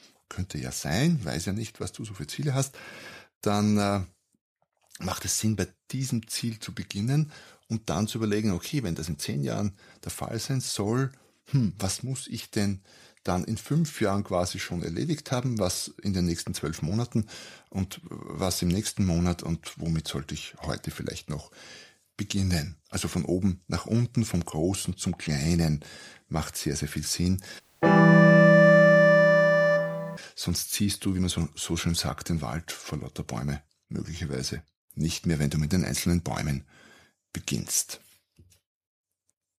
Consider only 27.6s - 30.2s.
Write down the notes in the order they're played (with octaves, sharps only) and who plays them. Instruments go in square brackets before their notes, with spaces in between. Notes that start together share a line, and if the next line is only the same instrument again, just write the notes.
[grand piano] E3 G3 [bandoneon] D5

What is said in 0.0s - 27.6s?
könnte ja sein, weiß ja nicht, was du so für Ziele hast, dann äh, macht es Sinn, bei diesem Ziel zu beginnen und dann zu überlegen, okay, wenn das in zehn Jahren der Fall sein soll, hm, was muss ich denn dann in fünf Jahren quasi schon erledigt haben, was in den nächsten zwölf Monaten und was im nächsten Monat und womit sollte ich heute vielleicht noch beginnen. Also von oben nach unten, vom Großen zum Kleinen macht sehr, sehr viel Sinn.